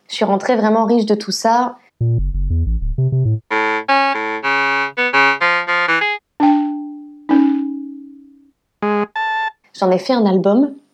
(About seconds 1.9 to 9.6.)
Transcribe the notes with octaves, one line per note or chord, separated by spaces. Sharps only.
A#2
F#1
F#1
E2
A1
D1
C3
C3
A2
A2
C#4
A2
C#3
B3
C#3
F3
F3
E3
G#4
D4 G5
C#4 D#4
G#3
A5